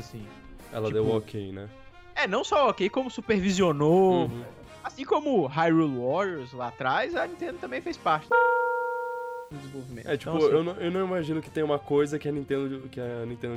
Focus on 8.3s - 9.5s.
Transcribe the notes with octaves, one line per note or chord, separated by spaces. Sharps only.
A#4 B4 A#5 F6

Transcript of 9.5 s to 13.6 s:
do desenvolvimento. É, tipo, Então, assim, eu, não, eu não imagino que tem uma coisa que a Nintendo, que a Nintendo